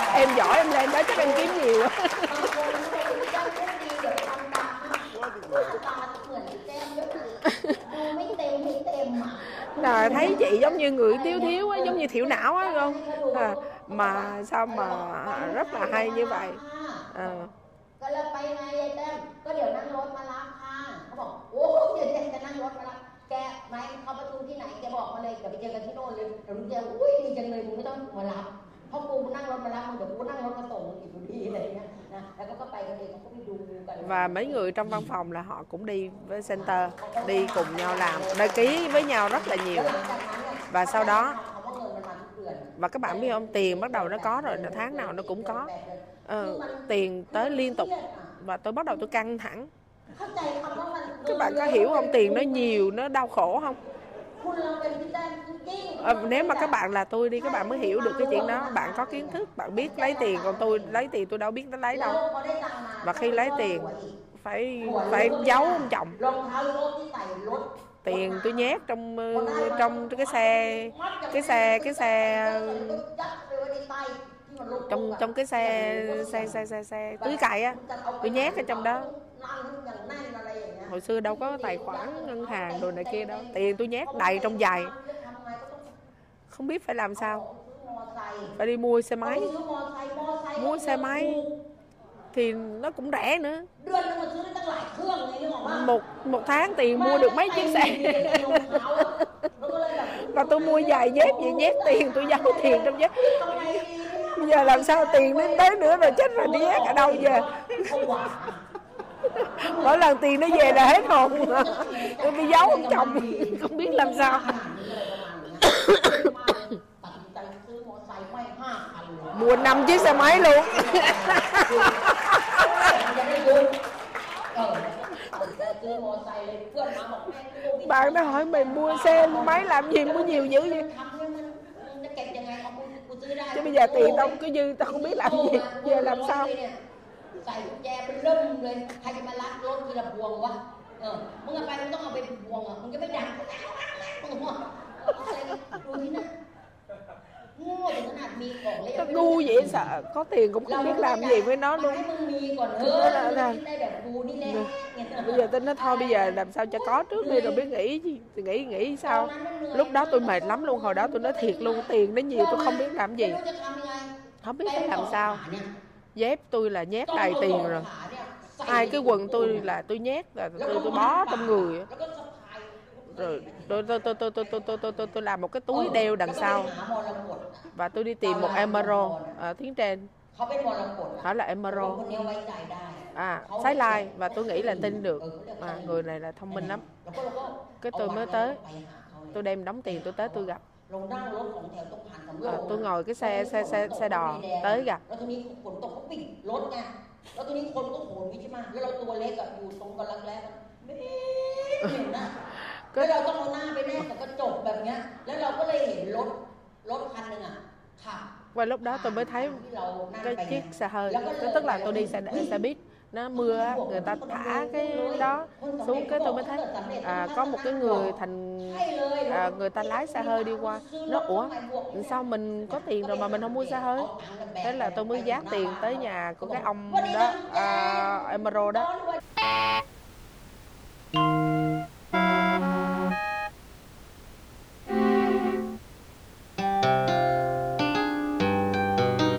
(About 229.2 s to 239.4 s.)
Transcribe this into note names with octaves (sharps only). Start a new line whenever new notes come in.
A4 C#5
D#3 F5 C6 F7
F#3 E4 F5
C#4
D#5 G#5
A3 C4 F#4 G4
G3
C3
F4
D4
G#4
G2
G5
B2
D#4